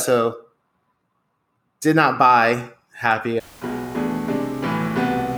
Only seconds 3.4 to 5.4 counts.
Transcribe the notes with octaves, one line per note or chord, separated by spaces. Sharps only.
B1 B2 G#3
E2 B2 A3 D4 G#4
C3 G#3 D4
B1 A2 E3
C2 B2 B3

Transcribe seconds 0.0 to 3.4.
so did not buy. Happy